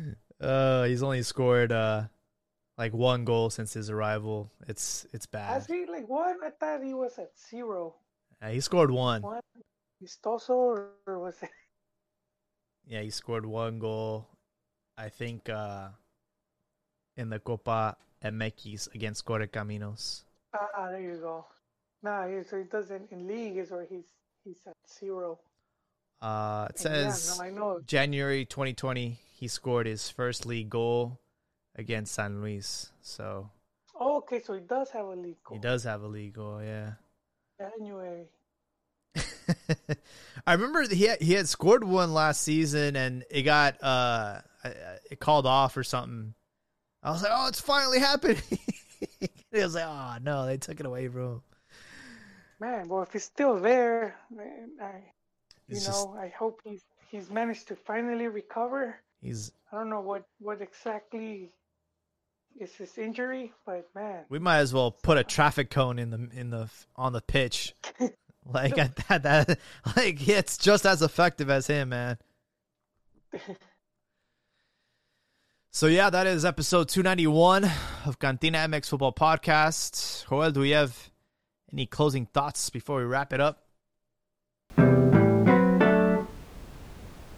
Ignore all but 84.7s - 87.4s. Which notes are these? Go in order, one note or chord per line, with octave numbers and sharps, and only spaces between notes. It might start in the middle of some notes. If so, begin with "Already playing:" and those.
E2 C3 G3
A2 E3 G3
F#3 C4 F#4 B4
F#3 A3 D4 A4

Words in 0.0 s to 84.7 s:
Uh, he's only scored uh like one goal since his arrival. It's it's bad. Has he like one? I thought he was at zero. Uh, he scored one. One Vistoso or was it? Yeah, he scored one goal. I think uh in the Copa MX against Correcaminos. Ah, there you go. Nah, he, so he doesn't in league is where he's he's at zero. Uh, it And yeah, says no. January 2020 he scored his first league goal against San Luis. So Oh, okay, so he does have a league goal. he does have a league goal, yeah. January. I remember he had, he had scored one last season and it got uh it called off or something. I was like, "Oh, it's finally happening." he was like, "Oh, no, they took it away, bro." Man, well, if he's still there, man, I, you It's know, I hope he's he's managed to finally recover. He's I don't know what what exactly is this injury, but man, we might as well put a traffic cone in the in the on the pitch. Like at that that like it's just as effective as him, man. So yeah, that is episode 291 of Cantina MX Football Podcast. Joel, do we have any closing thoughts before we wrap it up?